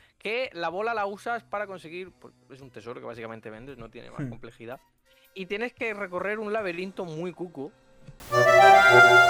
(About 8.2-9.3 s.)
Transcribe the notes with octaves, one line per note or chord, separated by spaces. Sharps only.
B2 D5
E5
G3 G5
F5
B2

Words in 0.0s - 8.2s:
que la bola la usas para conseguir, pues, es un tesoro que básicamente vendes, no tiene más hmm. complejidad. Y tienes que recorrer un laberinto muy cuco.